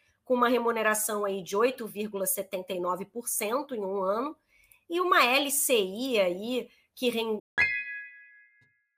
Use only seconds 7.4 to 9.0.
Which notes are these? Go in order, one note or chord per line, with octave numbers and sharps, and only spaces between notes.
G#6 B6 C7 D#7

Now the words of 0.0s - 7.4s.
com uma remuneração aí de 8,79% em um ano, e uma LCI aí que,